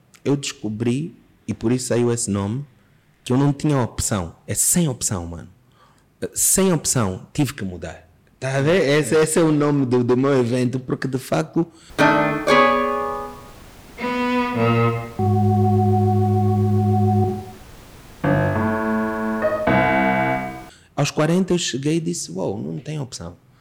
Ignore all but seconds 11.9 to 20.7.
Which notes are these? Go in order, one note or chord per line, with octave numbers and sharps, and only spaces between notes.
D#3 A3 D4
B3 G#4 C#5 D5
B3
A#2
G#2 F#4
G1
A2
D#5
C2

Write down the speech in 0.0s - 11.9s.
eu descobri, e por isso saiu esse nome, que eu não tinha opção. É sem opção, mano. Sem opção, tive que mudar. Tá a ver? Esse, esse é o nome do, do meu evento, porque de facto,